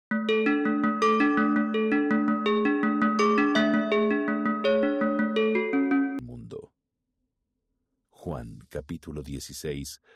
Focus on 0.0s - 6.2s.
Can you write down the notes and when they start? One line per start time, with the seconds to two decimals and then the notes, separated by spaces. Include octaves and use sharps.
0.11 A3
0.29 A4
0.46 D4
0.65 A3
0.84 A3
1.02 A4 D6
1.20 D4
1.37 A3
1.56 A3
1.74 A4
1.92 D4
2.11 A3
2.28 A3
2.46 G#4
2.65 D4
2.83 A3
3.02 A3
3.19 G#4 D6
3.38 D4
3.55 A3 E5
3.74 A3
3.92 G#4
4.10 D4
4.28 A3
4.46 A3
4.64 G#4 C#5
4.83 D4
5.01 A3
5.19 A3
5.36 A4
5.55 F#4
5.73 C#4
5.91 C#4